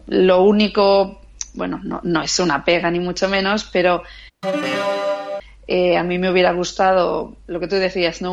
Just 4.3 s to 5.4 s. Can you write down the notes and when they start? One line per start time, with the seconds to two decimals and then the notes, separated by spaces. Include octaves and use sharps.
4.43 F#3
4.53 D4
4.63 C3
4.73 G3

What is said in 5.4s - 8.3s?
eh, a mí me hubiera gustado lo que tú decías, ¿no?